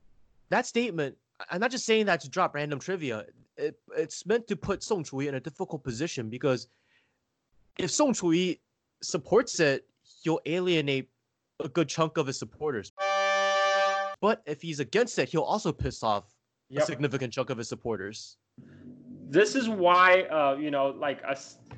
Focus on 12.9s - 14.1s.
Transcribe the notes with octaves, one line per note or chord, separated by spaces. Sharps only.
D5 G5 D6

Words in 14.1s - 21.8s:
But if he's against it, he'll also piss off a significant chunk of his supporters. this is why uh, you know like as